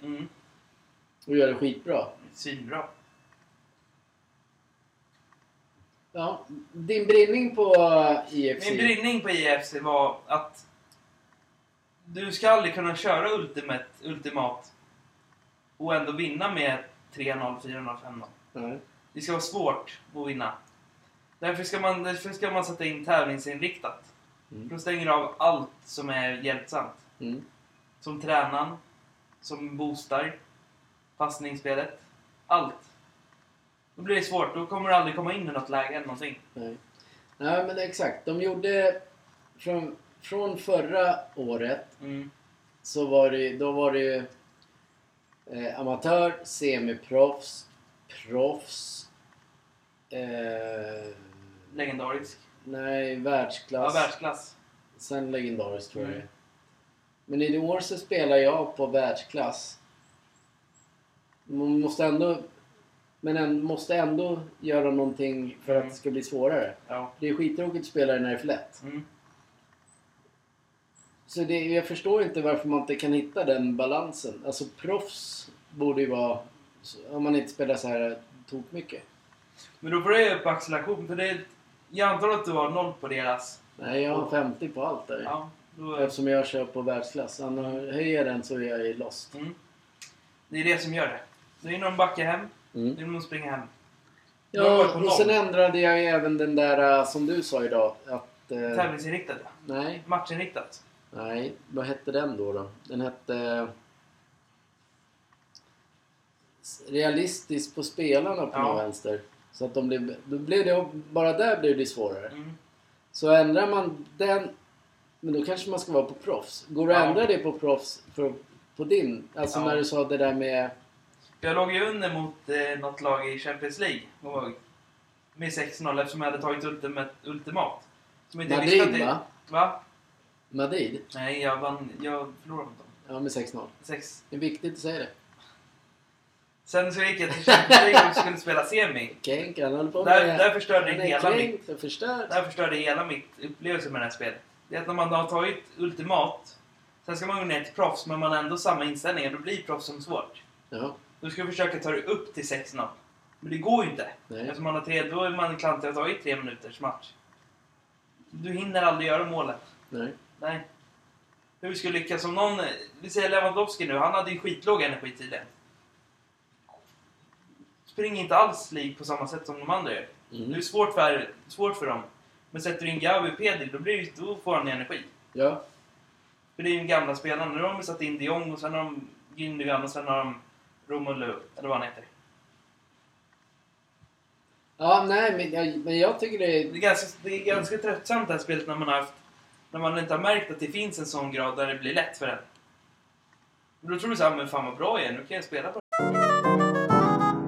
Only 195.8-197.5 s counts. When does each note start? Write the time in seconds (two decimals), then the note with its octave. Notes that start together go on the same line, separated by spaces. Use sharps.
195.93 E5
195.99 D3 F#3 A#3 F5
196.14 E5
196.22 D#5
196.29 D5
196.44 F#2 D#3 F#3 C5
196.60 D5
196.75 C#5
196.89 D#2 C#3 E3 G3 B3 A4
197.00 G4
197.05 G#4
197.20 G#4